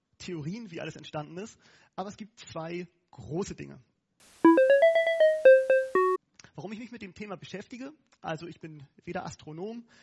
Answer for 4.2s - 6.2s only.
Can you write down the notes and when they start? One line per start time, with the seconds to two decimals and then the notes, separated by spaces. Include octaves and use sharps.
4.45 E4
4.57 C5
4.70 C#5
4.82 E5
4.95 E5
5.07 E5
5.20 D#5
5.45 C5
5.70 C5
5.95 F#4